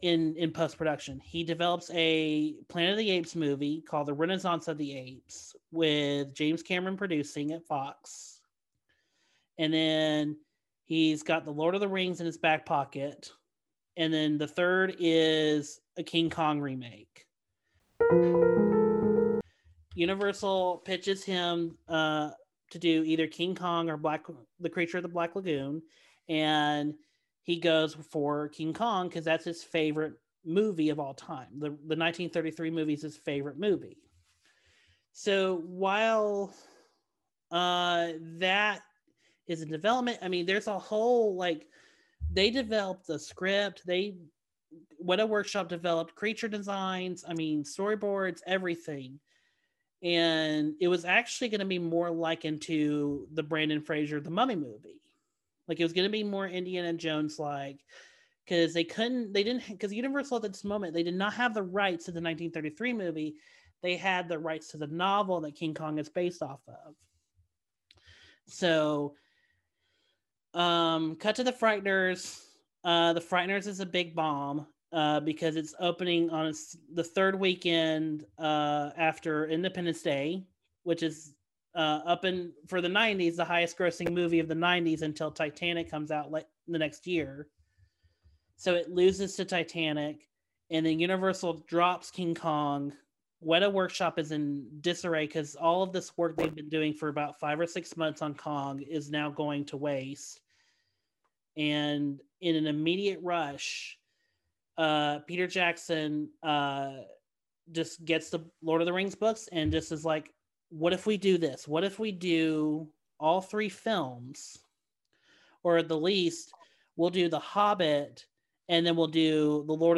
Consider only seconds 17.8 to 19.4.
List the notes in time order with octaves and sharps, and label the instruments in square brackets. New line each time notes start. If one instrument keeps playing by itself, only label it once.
[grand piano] A#4
F3 B4
B4
A#4
G#3
A4
G#3 A4
A#4